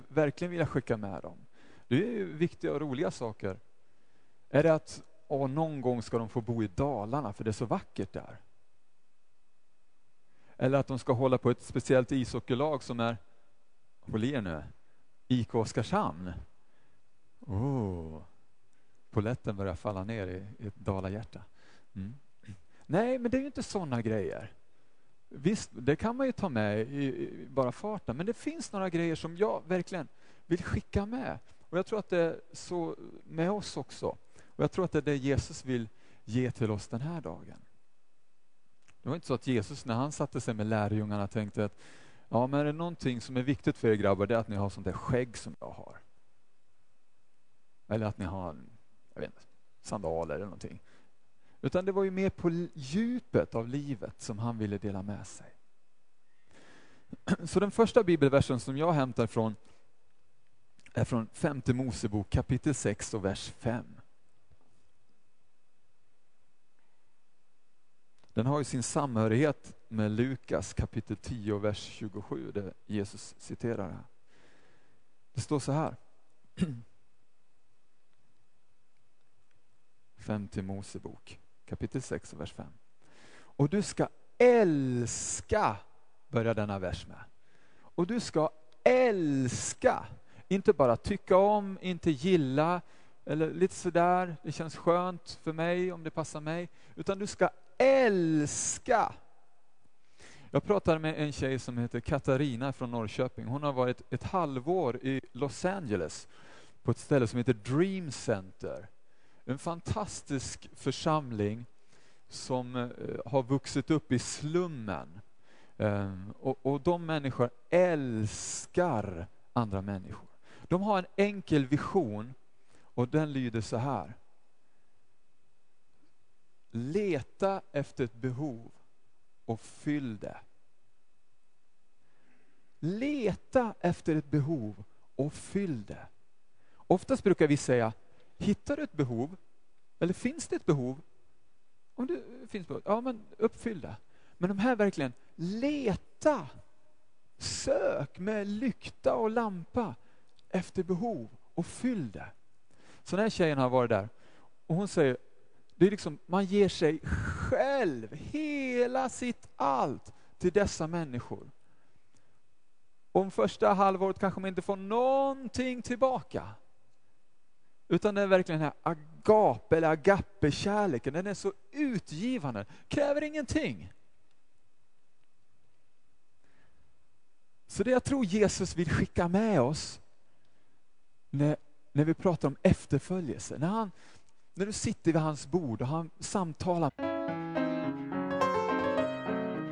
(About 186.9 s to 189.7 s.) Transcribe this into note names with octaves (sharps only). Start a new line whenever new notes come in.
C#4 E4
E3
C4 D#4
C#3
F#3 C#4
C#5
F#3 C5
A4
C4 D#4 C5
C5
C#5
C3 D#5
F#3 A3 C4
D#3